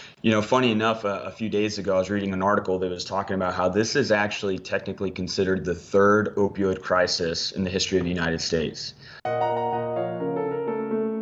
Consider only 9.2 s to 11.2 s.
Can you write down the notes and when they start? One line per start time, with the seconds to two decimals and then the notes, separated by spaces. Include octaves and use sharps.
9.25 A#2 D#5 F#5
9.41 F#5 A#5
9.49 A#3
9.57 F#5 A#5
9.72 A#2 D#5 F#5
9.96 F3 C#5 F5
10.20 C#3 A#4
10.36 A4
10.44 C#3
10.51 A#4
10.67 A3 A4
10.91 A3